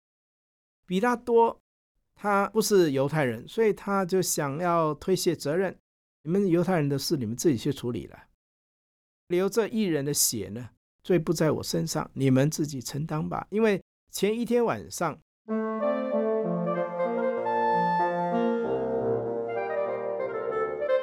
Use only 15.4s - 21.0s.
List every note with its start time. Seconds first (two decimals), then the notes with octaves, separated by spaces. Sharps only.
15.49 A3
15.80 C4 D5
16.12 A3
16.43 F3
16.65 D5
16.74 F3 C5
16.98 C5
17.05 A#3
17.16 A#4
17.21 C5
17.36 A#2
17.44 A5
17.69 F3
17.99 F3
18.31 A#3
18.62 C2
18.94 A#2
19.24 A#2
19.47 F5
19.55 G3 G5
19.68 D#5
19.77 D5
19.86 A#2 C5
20.18 C2 C5
20.26 A#4
20.33 A4
20.40 A#4
20.48 D2 A4
20.80 D5
20.87 C5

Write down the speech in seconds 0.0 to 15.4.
比拉多他不是犹太人，所以他就想要推卸责任。你们犹太人的事，你们自己去处理了。流这一人的血呢，罪不在我身上，你们自己承担吧。因为前一天晚上，